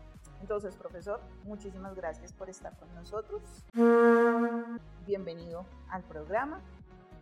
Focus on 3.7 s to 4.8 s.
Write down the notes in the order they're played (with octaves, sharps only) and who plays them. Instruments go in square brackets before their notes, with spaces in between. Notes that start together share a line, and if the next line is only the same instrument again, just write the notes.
[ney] A#3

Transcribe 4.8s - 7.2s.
Bienvenido al programa.